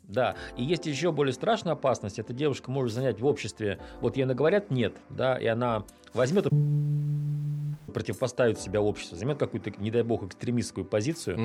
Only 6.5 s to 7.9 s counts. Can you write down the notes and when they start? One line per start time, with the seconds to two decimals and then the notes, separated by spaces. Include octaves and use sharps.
6.52 D3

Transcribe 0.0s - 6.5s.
Да, и есть еще более страшная опасность. Эта девушка может занять в обществе, вот ей наговорят нет, да, и она возьмет и